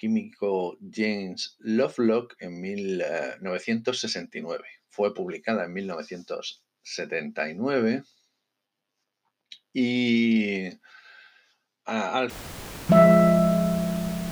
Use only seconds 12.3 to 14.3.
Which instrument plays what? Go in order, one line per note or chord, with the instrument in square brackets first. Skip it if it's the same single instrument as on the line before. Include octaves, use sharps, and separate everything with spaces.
[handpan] F3 G#3 E5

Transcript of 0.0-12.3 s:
químico James Lovelock en 1969. Fue publicada en 1979 y al